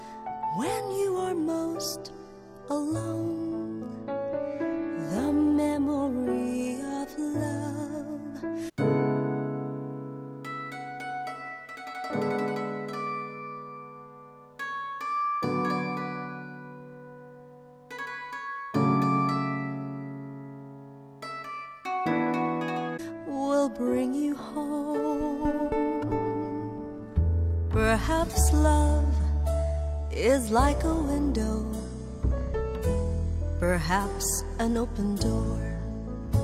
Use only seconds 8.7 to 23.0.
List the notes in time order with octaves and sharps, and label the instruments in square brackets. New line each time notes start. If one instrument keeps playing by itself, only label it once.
[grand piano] C#3 G#3 B3 E4 A4 [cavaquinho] F#5
[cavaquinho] E5
F#5
F#5
E5
E5
F#5
E5
F#5
E5
[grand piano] D3 G#3 B3 D4 [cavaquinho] F#5
[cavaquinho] E5
F#5
E5
F#5
E5
E5
D5
C#5
D5
[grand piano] D3 F#3 B3 [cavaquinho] D5
[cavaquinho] C#5
D5
B4
B4
C#5
B4
C#5
[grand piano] C#3 F#3 A3 [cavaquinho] D5
[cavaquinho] D5
E5
E5
D5
F#4
[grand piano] E3 B3 D4 [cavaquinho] E4
[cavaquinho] F#4
G#4
F#4
G#4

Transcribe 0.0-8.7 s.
when you are most alone, the memory of love